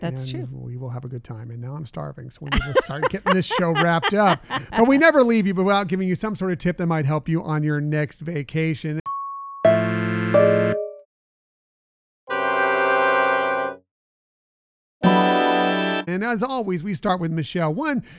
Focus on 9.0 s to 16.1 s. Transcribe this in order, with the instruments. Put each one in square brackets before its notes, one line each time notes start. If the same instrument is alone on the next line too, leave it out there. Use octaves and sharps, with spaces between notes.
[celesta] C#6
[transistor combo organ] A2 F3 [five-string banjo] E5
[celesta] G#4 D#5 [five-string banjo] D5
[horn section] F#2 C3 G4 B4 C5 G5
[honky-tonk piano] F#3 B5 [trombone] B3 [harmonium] D4 D#5 [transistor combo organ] E4 G4 A4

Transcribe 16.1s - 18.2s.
And as always, we start with Michelle. One,